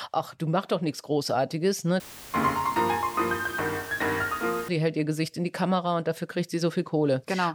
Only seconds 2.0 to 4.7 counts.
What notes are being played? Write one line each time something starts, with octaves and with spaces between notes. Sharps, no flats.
F1 D#2 C#3 C6
C6
A#5
C6
G2 F3 A#3 A#5
G#5
C6
G2 F3 A#3 D#6
G6
G6
G#1 G2 D#3
G#6
G#1 G2 D#3 A#6
F6
D#6
F3 A#3